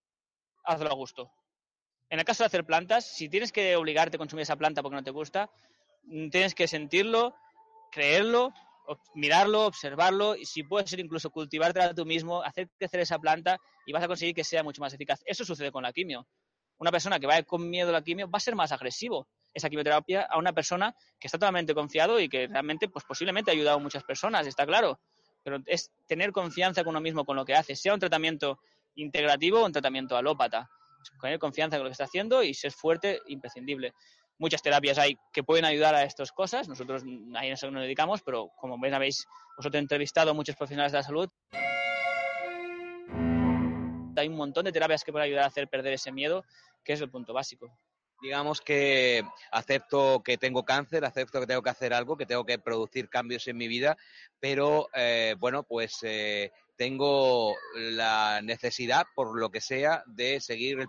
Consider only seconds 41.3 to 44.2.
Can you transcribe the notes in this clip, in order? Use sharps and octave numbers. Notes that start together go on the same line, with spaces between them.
C#5 F5
F4
E2 A2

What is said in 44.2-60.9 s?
hay un montón de terapias que pueden ayudar a hacer perder ese miedo, que es el punto básico. Digamos que acepto que tengo cáncer, acepto que tengo que hacer algo, que tengo que producir cambios en mi vida, pero eh, bueno, pues eh, tengo la necesidad, por lo que sea, de seguir el